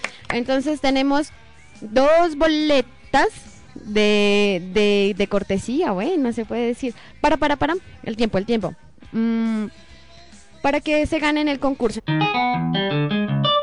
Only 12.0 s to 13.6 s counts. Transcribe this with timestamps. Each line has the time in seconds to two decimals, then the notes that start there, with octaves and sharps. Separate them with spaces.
12.08 D#3
12.21 G#4
12.34 B3
12.54 E2
12.75 G3
12.91 D3
13.11 G#3
13.28 C#2
13.45 D5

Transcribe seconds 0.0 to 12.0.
Entonces tenemos dos boletas de, de, de cortesía, bueno, se puede decir. Para, para, para. El tiempo, el tiempo. Mm, para que se ganen el concurso.